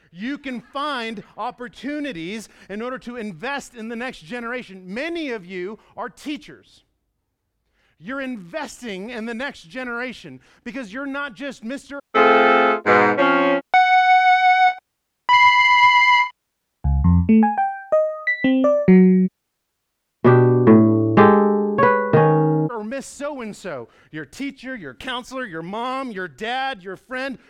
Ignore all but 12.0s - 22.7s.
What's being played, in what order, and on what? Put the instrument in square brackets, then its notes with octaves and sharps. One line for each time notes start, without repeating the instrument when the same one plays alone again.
[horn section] A3 C4 F4 G#4 A4
G#2 B2
F3 C4 C#4
[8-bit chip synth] F#5
B5 C7
[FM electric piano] C#2
F2
A3
G#5
G5
D#5
B6
C4
D5
F#3
[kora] B2 D4 G4
A2
G#3 G4 A4
B4 C#5
D#3 C#4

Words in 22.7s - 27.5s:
or Miss so and so. Your teacher, your counselor, your mom, your dad, your friend.